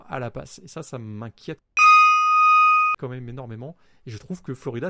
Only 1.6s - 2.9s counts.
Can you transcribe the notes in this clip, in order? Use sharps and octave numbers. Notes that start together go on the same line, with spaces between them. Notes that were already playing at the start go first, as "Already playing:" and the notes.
D#6 D#7